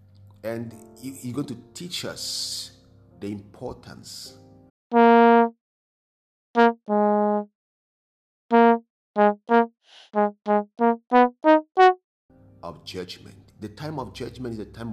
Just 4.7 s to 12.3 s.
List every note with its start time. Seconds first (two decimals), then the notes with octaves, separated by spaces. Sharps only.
4.95 A#3
6.57 A#3
6.90 G#3
8.52 A#3
9.18 G#3
9.50 A#3
10.15 G#3
10.48 G#3
10.81 A#3
11.13 B3
11.45 D#4
11.78 F#4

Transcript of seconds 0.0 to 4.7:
And he's going to teach us the importance